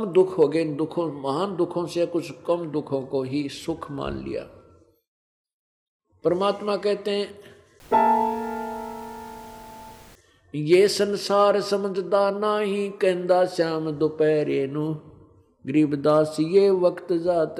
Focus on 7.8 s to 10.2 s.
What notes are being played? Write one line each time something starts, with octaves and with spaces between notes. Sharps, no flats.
A#3 A4 A#4 E5 G#5 A5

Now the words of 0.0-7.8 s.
दुख हो गए, इन दुखों, महान दुखों से कुछ कम दुखों को ही सुख मान लिया। परमात्मा कहते हैं,